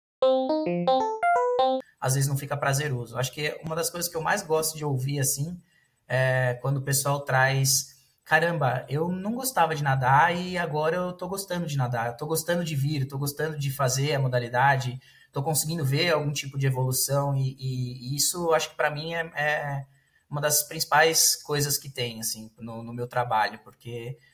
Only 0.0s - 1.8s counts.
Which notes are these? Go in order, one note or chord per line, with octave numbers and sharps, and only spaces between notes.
C4
D#4
F3
C4
A4
F5
B4
C4